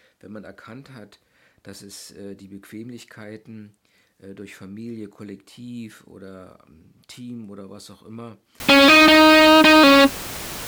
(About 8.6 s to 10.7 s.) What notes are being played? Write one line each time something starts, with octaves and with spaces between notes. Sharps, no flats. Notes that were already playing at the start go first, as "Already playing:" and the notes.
C#4
D#4
D#4
D#4
C#4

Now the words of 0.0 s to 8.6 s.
wenn man erkannt hat, dass es äh, die Bequemlichkeiten äh, durch Familie, Kollektiv oder ähm, Team oder was auch immer,